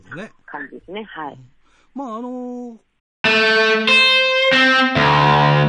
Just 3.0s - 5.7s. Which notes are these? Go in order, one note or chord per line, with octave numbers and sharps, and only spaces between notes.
A3
C5
C4
D2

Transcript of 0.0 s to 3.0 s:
感じですね。はい。まあ、あの